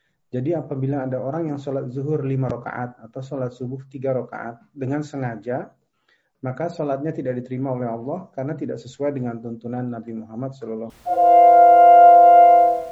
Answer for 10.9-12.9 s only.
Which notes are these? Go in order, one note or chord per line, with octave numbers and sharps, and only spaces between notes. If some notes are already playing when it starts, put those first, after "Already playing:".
E4 B4 C5 F5